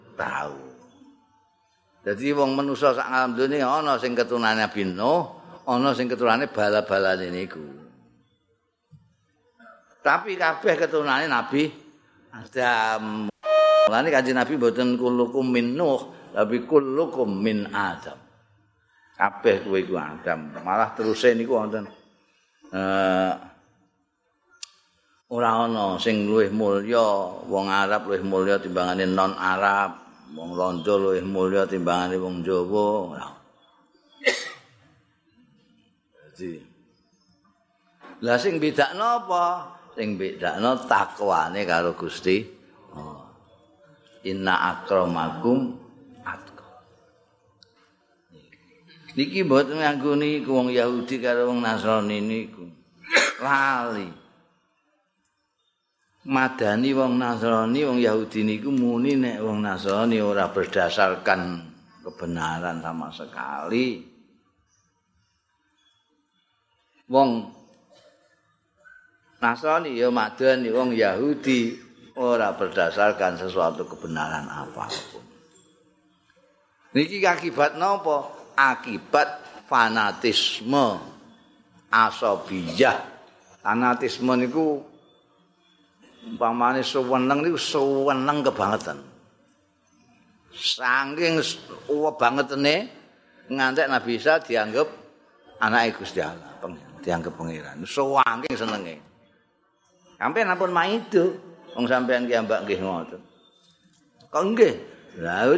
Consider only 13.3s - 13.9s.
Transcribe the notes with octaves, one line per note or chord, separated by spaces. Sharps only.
D#5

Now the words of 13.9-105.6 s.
Mulane kanjeng Nabi mboten kulukum min Nuh, tapi kulukum min Adam. Kabeh kowe iku Adam. Malah teruse niku wonten eh ora ana sing luwih mulya wong Arab luwih mulya timbangane non Arab. wong londo luwih mulya timbangane wong Jawa. Dadi Lah sing bedakno apa? Sing bedakno takwane karo Gusti. Inna akramakum atqa. Niki mboten nganggoni wong Yahudi karo wong Nasrani niku. Lali. madani wong Nasrani wong Yahudi niku muni nek wong Nasrani ora berdasarkan kebenaran sama sekali wong Nasrani ya madani wong Yahudi ora berdasarkan sesuatu kebenaran apapun niki akibat napa akibat fanatisme asobiyah fanatisme niku umpamane suweneng niku suweneng kebangetan. Saking uwa bangetene ngantek Nabi Isa dianggap anake Gusti Allah, dianggap pangeran. Saking senenge. Sampeyan ampun maido wong sampeyan ki ambak nggih ngoten. Kok nggih? Lah